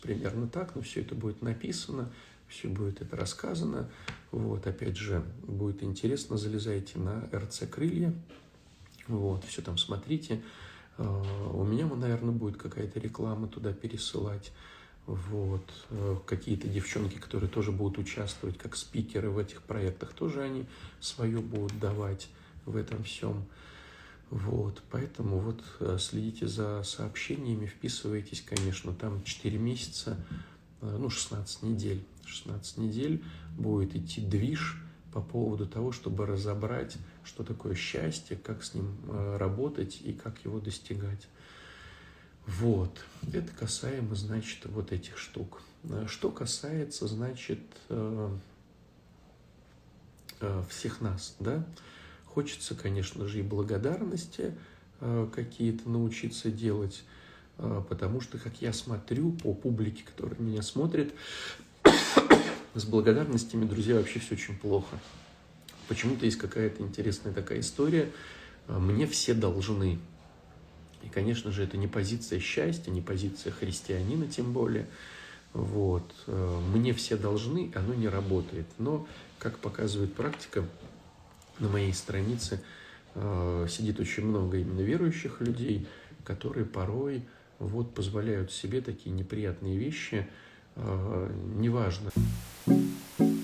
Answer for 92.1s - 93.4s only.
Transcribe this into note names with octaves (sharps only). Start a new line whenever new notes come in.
A1 A2 F3
C3 F3 G#3 C#4 F#4
E3 A3 C#4 F#4